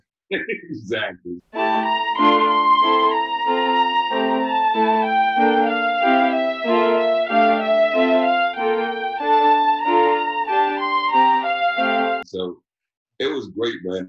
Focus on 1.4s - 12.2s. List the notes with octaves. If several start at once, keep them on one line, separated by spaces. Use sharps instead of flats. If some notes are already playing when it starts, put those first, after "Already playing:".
A3 E4 G4 A5
A#5
A3 D4 F4 A4 C6
C6
C4 E4 A4
A#5
C4 F4 A4
A3 C4 G4
A5
A3 E4 A4
G5
A#3 D4 A4
F5
C4 E4 G4
E5
A#3 F4 A4
E5
A3 D4 G4 F5
E5
C4 F4 A4
F5
A#3 F4 A4 G5
D4 A4 A5
D4 F4 A4 A#5
D4 G4 A5
C6
C4 G4 A#5
F5
A3 C4 G4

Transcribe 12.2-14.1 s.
So it was great, man.